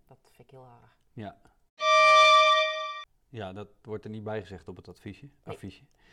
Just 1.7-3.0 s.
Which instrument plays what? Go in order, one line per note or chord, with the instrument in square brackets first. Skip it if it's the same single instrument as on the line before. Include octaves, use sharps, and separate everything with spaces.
[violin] D#5 D6